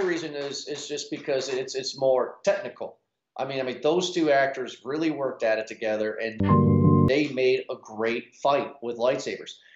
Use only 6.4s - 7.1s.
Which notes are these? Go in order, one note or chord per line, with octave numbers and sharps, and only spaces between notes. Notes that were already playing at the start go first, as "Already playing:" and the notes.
Already playing: G2
D3 F#3 A#3 C6
G2
D3 F#3 A#3